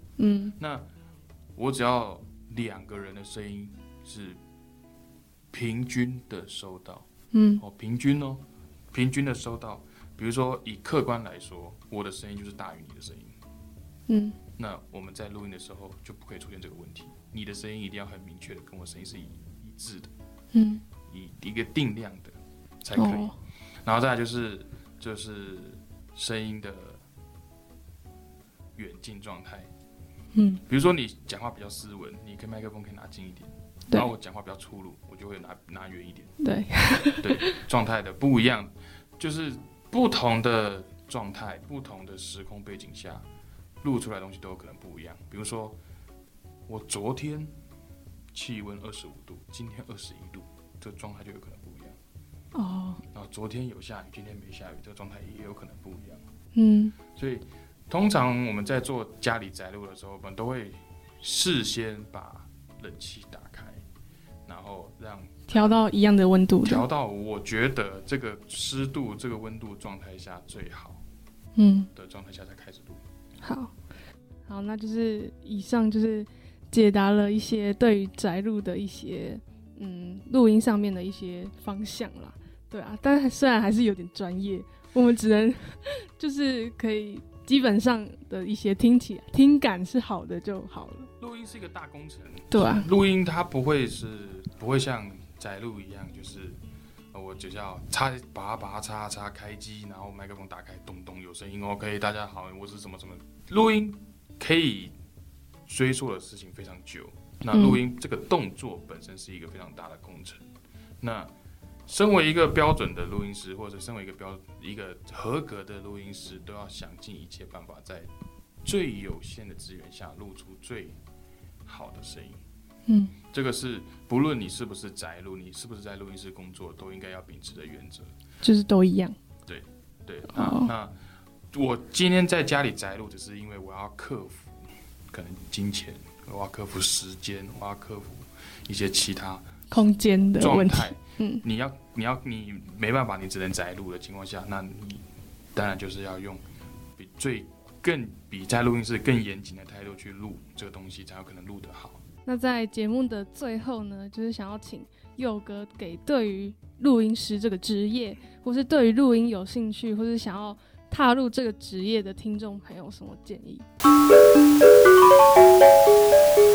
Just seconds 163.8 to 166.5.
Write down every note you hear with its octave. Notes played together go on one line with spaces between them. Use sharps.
D4 C#6 E6
G#4 B4 D5
D4
G#4 B4 D5
F#4 D6 F#6
C#6
B5 D6
C#5
A5 C#6
F#4 E5 G#5
C#5 E5 G#5
G#4
D5
G#4